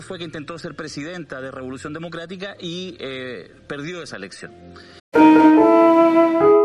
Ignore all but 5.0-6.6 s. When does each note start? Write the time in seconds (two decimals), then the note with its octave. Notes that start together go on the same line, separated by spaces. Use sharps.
5.15 D#4 A#4
5.36 A#4
5.57 E4 A4
6.40 G#4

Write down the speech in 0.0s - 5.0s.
fue que intentó ser presidenta de Revolución Democrática y eh, perdió esa elección.